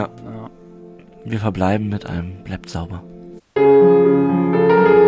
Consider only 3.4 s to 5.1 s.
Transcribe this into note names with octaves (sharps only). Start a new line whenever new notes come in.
C#3 G#4
F3
C#3
F3
C#3 A4
A#4
F3
G#4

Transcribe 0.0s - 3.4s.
ja. Wir verbleiben mit einem bleibt sauber.